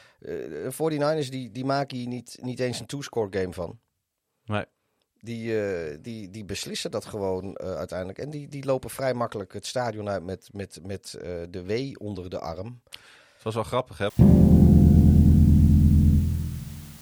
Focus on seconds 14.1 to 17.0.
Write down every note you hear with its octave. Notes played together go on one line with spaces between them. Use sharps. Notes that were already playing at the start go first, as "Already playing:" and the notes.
E1 D2 F3 G3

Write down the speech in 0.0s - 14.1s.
uh, 49ers die, die maken hier niet, niet eens een two-score game van. Nee. Die, uh, die, die beslissen dat gewoon uiteindelijk. En die, die lopen vrij makkelijk het stadion uit met, met, met de W onder de arm. Het was wel grappig, hè?